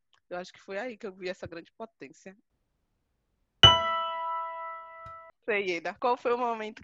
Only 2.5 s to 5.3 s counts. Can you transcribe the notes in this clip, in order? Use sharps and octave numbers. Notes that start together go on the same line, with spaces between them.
E5 B5 F#7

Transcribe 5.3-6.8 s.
Sei, Eda, qual foi o momento